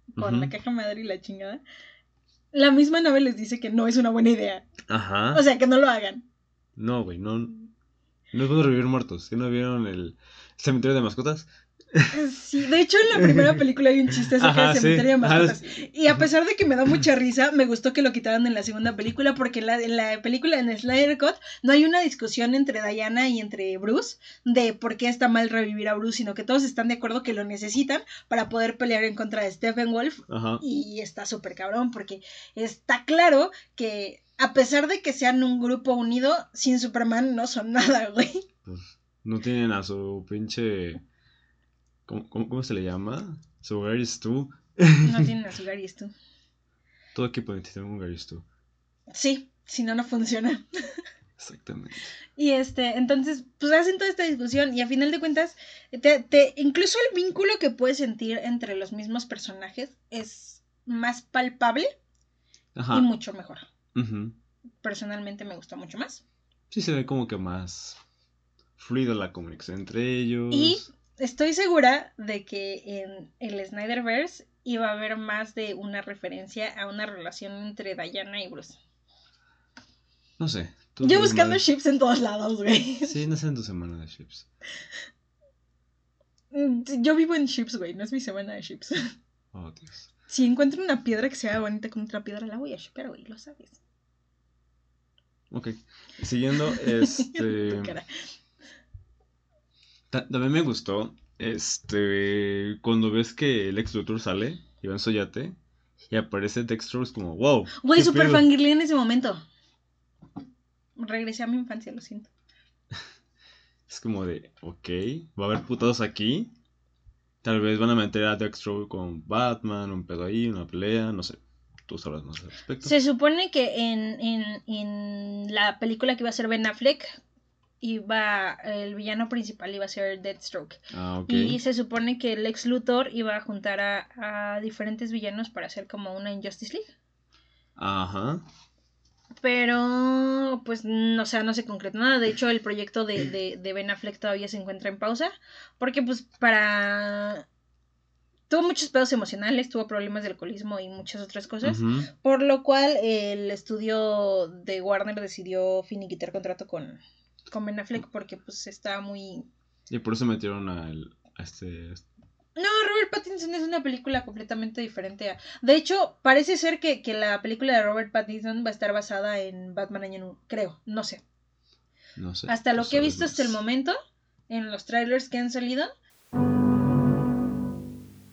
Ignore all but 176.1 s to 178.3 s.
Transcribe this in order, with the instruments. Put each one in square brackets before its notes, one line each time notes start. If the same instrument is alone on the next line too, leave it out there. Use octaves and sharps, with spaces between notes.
[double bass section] G1 C#2 G2 C#3 B3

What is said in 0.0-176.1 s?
con la caja madre y la chingada, la misma nave les dice que no es una buena idea. Ajá. O sea, que no lo hagan. no, güey, no. No es bueno revivir muertos. ¿Sí no vieron el cementerio de mascotas? Sí, de hecho en la primera película hay un chiste acerca del sí. cementerio de Ajá, mascotas. Y a pesar de que me da mucha risa, me gustó que lo quitaran en la segunda película, porque en la, en la película en Snyder Cut no hay una discusión entre Diana y entre Bruce de por qué está mal revivir a Bruce, sino que todos están de acuerdo que lo necesitan para poder pelear en contra de Stephen Wolf. Ajá. Y está súper cabrón, porque está claro que a pesar de que sean un grupo unido, sin Superman no son nada, güey. Pues no tienen a su pinche. ¿Cómo, cómo, cómo se le llama? Su Gary Stu. No tienen a su Gary Stu. Todo equipo necesita un Gary Stu. Sí, si no, no funciona. Exactamente. Y este, entonces, pues hacen toda esta discusión y a final de cuentas, te, te- incluso el vínculo que puedes sentir entre los mismos personajes es más palpable Ajá. y mucho mejor. Personalmente me gusta mucho más. Sí se ve como que más fluido la comunicación entre ellos. Y estoy segura de que en el Snyderverse iba a haber más de una referencia a una relación entre Diana y Bruce. No sé. Yo buscando más. ships en todos lados, güey. Sí, no sé en tu semana de ships. Yo vivo en ships, güey, no es mi semana de ships. Oh, Dios. Si encuentro una piedra que sea bonita con otra piedra, la voy a shipear, güey, lo sabes. Ok. Siguiendo, este. También me gustó. Este. Cuando ves que el ex Luthor sale y va en su yate. Y aparece Dexter, es como, wow. Güey, ¿qué super pedo?". fangirlé en ese momento. Regresé a mi infancia, lo siento. Es como de, ok, va a haber putados aquí. Tal vez van a meter a Dexter con Batman, un pedo ahí, una pelea, no sé. Tú sabrás más al respecto. Se supone que en, en, en la película que iba a ser Ben Affleck, iba, el villano principal iba a ser Deathstroke. Ah. Y se supone que el ex Luthor iba a juntar a, a diferentes villanos para hacer como una Injustice League. Ajá. Pero, pues, no, o sea, no se concretó nada. De hecho, el proyecto de, de, de Ben Affleck todavía se encuentra en pausa. Porque, pues, para... Tuvo muchos pedos emocionales, tuvo problemas de alcoholismo y muchas otras cosas. Por lo cual, el estudio de Warner decidió finiquitar contrato con, con Ben Affleck porque, pues, está muy... Y por eso metieron al, a este... No, Robert Pattinson es una película completamente diferente. A... De hecho, parece ser que, que la película de Robert Pattinson va a estar basada en Batman Año Nuevo. Creo, no sé. No sé. Hasta lo que he visto hasta el momento, en los trailers que han salido,